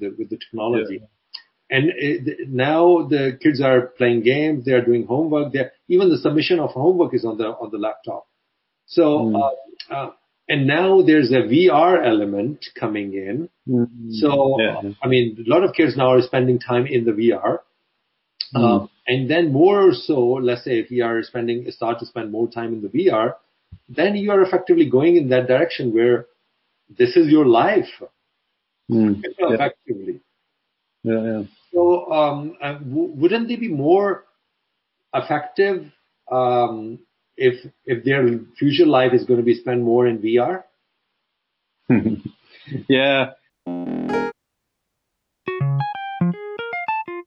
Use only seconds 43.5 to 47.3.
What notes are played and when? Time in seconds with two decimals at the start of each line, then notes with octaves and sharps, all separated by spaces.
43.66 F2
43.86 E1
44.09 G#4 A#4
45.48 F#4
45.61 C#3
45.80 G#5
45.95 G5
46.21 F3
46.34 G#4
46.59 A#4
46.73 F5
46.88 A5
47.08 F4